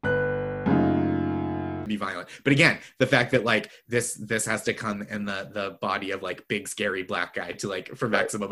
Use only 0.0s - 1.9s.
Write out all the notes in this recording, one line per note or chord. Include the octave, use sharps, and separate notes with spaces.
G1 B4 F#6
F#2 C#3 A3 A#3 D#4 F4